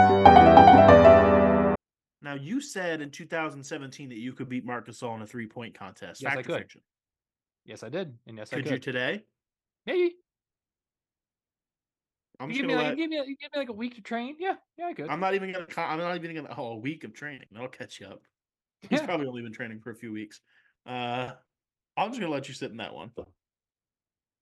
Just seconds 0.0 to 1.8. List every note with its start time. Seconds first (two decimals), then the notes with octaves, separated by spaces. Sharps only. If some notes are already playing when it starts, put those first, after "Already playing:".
Already playing: G2 F#5
0.09 G3
0.25 E2 G5
0.36 E3 F#5
0.46 E5
0.57 G2 G5
0.67 F#5
0.73 G2 E5
0.88 E2 D5
1.05 G3 E5